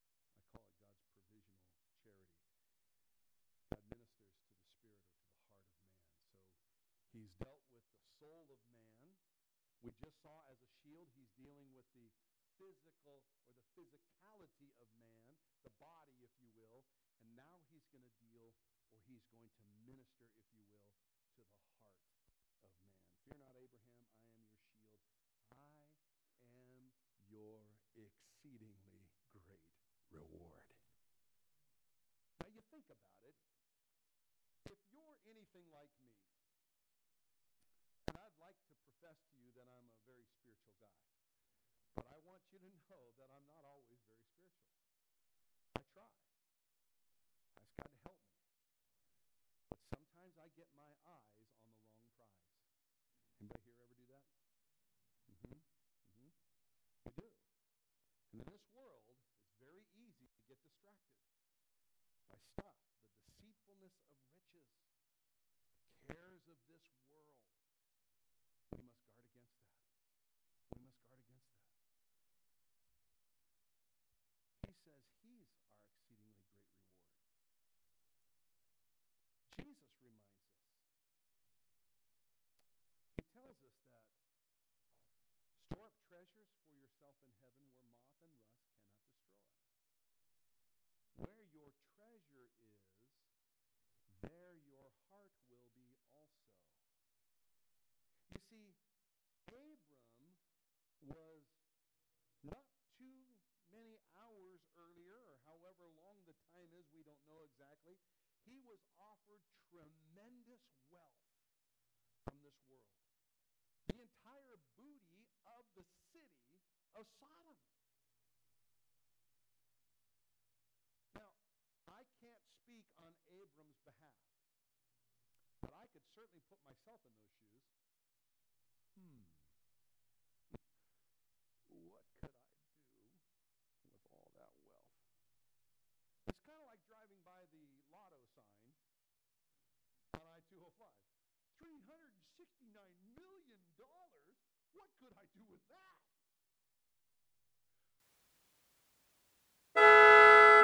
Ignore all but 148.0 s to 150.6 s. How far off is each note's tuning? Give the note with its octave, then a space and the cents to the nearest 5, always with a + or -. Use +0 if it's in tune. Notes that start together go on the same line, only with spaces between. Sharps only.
G#4 +40 B4 +0 E5 +25